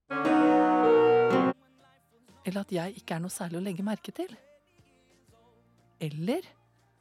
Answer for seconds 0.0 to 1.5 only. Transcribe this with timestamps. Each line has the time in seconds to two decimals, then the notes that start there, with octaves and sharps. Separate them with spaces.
0.10 D3 C#4
0.25 F#3 B3 D#4
0.82 B2 A#4
1.30 F#3 C4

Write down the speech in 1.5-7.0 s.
Eller at jeg ikke er noe særlig å legge merke til. Eller